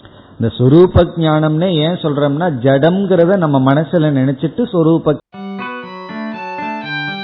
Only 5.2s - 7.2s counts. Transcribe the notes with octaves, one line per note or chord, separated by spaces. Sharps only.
G3 F#5
B3 F#4 B4
F#3 B5
A3 D4
F#3 A5
A3 D4
D3 G5
G3